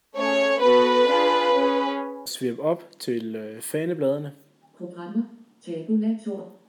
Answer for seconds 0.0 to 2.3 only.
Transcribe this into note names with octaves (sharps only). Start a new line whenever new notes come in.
A3 C#4 G#4 C#5
B3 F#4 A4 B4
D4 F4 G#4
C#4 G#4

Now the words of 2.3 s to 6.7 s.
svirpe op til øh, fanebladene, Programmer, tabulator,